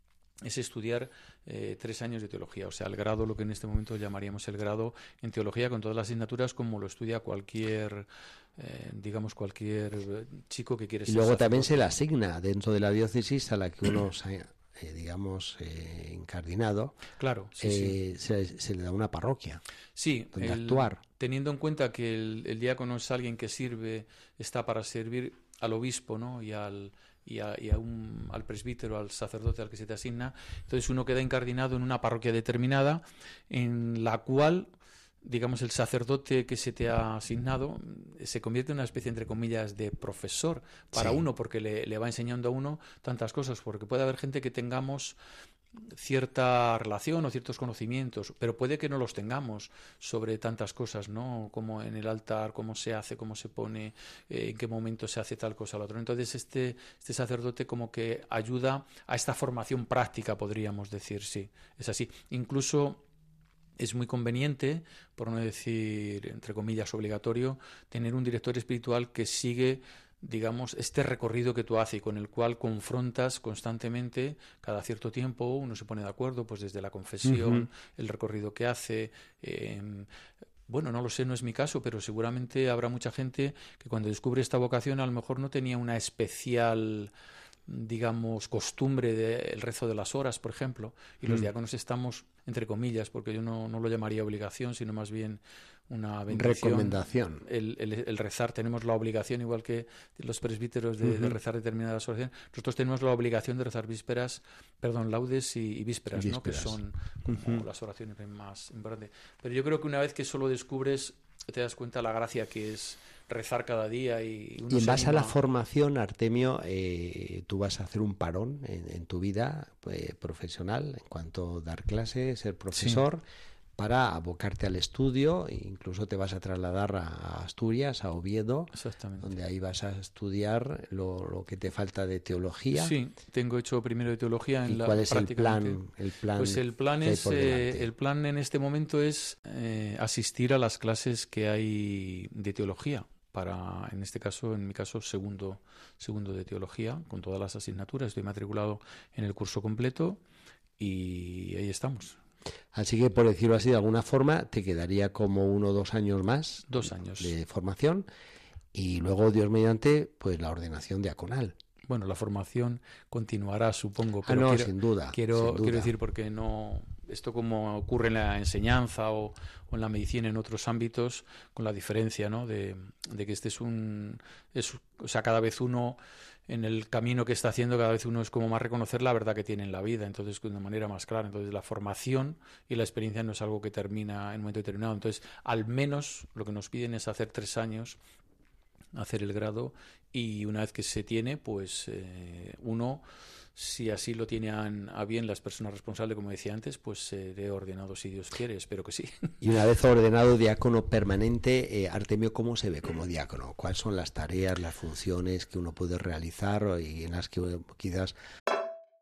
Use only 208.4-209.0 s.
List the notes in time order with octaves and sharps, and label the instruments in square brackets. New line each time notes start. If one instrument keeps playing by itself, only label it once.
[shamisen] E5